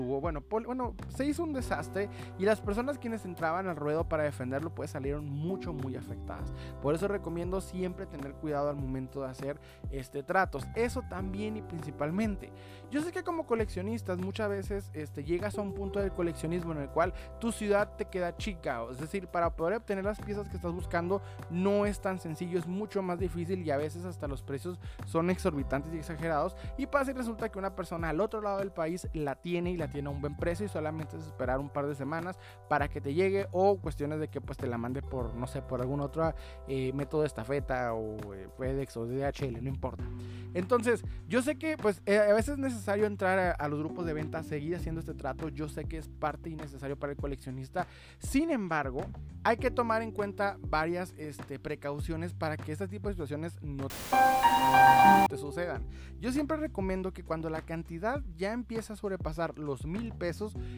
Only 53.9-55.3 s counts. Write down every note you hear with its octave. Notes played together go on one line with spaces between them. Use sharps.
C4 G5
A#5
C3
G5
A#5
G5
G3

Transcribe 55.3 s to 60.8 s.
te sucedan. Yo siempre recomiendo que cuando la cantidad ya empieza a sobrepasar los mil pesos,